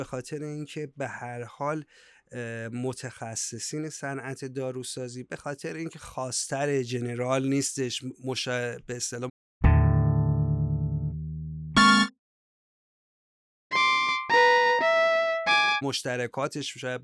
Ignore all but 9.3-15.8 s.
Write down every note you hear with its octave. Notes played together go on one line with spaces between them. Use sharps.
D#2 A2 D3
G#3 A#3 C4 C#6 F6 A6
C6 D6
B4 A#5
E5
G#5 D6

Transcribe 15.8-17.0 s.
مشترکاتش شاید